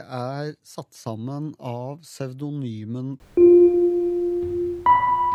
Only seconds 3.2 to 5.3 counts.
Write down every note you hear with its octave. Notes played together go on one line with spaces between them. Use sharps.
F4
B5